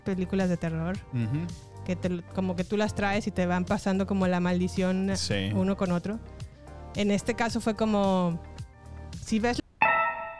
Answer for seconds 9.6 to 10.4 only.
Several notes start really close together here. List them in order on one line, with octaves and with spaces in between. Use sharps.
A5 E5 A#5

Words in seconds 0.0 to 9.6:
películas de terror que te- como que tú las traes y te van pasando como la maldición Sí. uno con otro. En este caso fue como, si ves